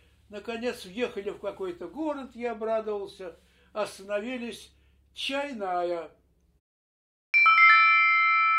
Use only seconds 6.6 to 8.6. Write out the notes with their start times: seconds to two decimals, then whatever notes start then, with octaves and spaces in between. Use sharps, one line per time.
7.34 D7
7.46 E6
7.58 C7
7.70 A6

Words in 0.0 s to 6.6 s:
Наконец въехали в какой-то город, я обрадовался. Остановились, чайная.